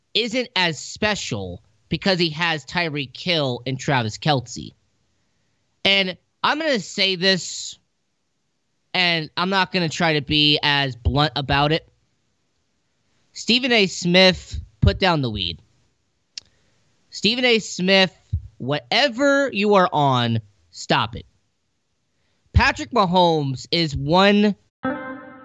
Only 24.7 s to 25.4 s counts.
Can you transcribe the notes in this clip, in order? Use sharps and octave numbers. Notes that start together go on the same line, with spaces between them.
C4
D4
C5